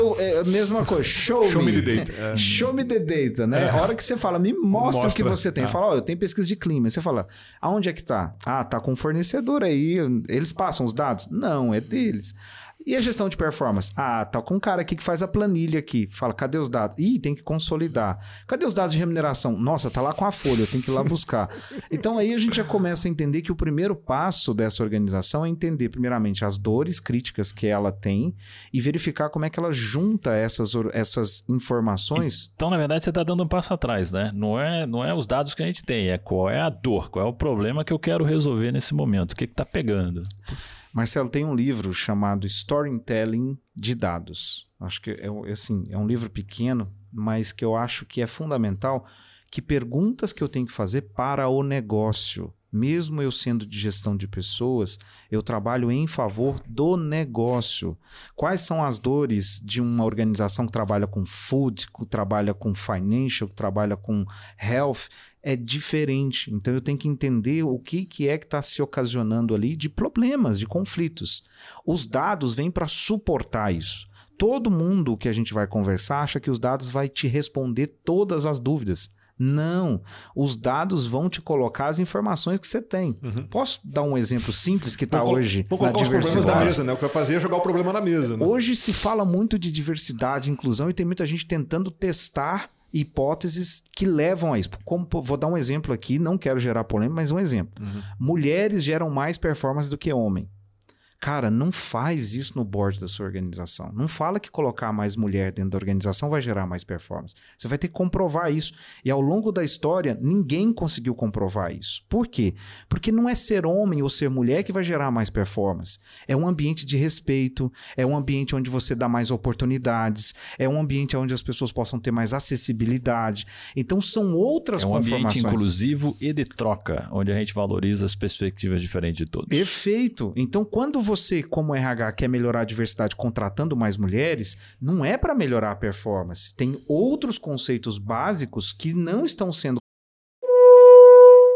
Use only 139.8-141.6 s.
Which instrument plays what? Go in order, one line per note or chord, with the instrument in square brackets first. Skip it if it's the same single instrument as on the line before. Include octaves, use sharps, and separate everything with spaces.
[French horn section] B4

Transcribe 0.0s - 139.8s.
eu, é mesma coisa, show, Show me. me the data, é. Show me the data, né? A hora que você fala, me mostra, o que Mostra. você tem. Ah. Fala, ó, eu tenho pesquisa de clima. Você fala, aonde é que tá? Ah, tá com um fornecedor aí. Eles passam os dados? Não, é deles. E a gestão de performance? Ah, tá com um cara aqui que faz a planilha aqui. Fala, cadê os dados? Ih, tem que consolidar. Cadê os dados de remuneração? Nossa, tá lá com a folha, eu tenho que ir lá buscar. então aí a gente já começa a entender que o primeiro passo dessa organização é entender, primeiramente, as dores críticas que ela tem e verificar como é que ela junta essas, essas informações. Então, na verdade, você está dando um passo atrás, né? Não é, não é os dados que a gente tem, é qual é a dor, qual é o problema que eu quero resolver nesse momento, o que está pegando. Marcelo, tem um livro chamado Storytelling de Dados. Acho que é, um- assim, é um livro pequeno, mas que eu acho que é fundamental que perguntas que eu tenho que fazer para o negócio. Mesmo eu sendo de gestão de pessoas, eu trabalho em favor do negócio. Quais são as dores de uma organização que trabalha com food, que trabalha com financial, que trabalha com health? É diferente. Então eu tenho que entender o que, que é que está se ocasionando ali de problemas, de conflitos. Os dados vêm para suportar isso. Todo mundo que a gente vai conversar acha que os dados vai te responder todas as dúvidas. Não, os dados vão te colocar as informações que você tem. Posso dar um exemplo simples que está hoje Vou na colocar os problemas na diversidade? mesa, né? O que vai fazer é jogar o problema na mesa, né? Hoje se fala muito de diversidade e inclusão e tem muita gente tentando testar hipóteses que levam a isso. Como, vou dar um exemplo aqui, não quero gerar polêmica, mas um exemplo. Mulheres geram mais performance do que homem. Cara, não faz isso no board da sua organização. Não fala que colocar mais mulher dentro da organização vai gerar mais performance. Você vai ter que comprovar isso. E ao longo da história, ninguém conseguiu comprovar isso. Por quê? Porque não é ser homem ou ser mulher que vai gerar mais performance. É um ambiente de respeito, é um ambiente onde você dá mais oportunidades, é um ambiente onde as pessoas possam ter mais acessibilidade. Então são outras É um ambiente inclusivo e de troca, onde a gente valoriza as perspectivas diferentes de todos. Perfeito. Então, quando você, como RH, quer melhorar a diversidade contratando mais mulheres, não é para melhorar a performance. Tem outros conceitos básicos que não estão sendo